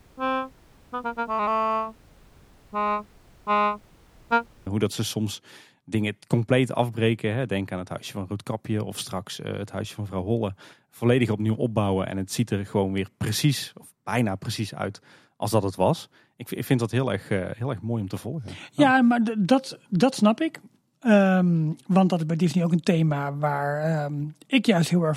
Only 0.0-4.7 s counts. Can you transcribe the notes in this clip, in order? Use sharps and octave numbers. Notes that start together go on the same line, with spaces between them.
C4
B3
A#3
A#3
A3
G#3
A3
G#3
G#3
A#3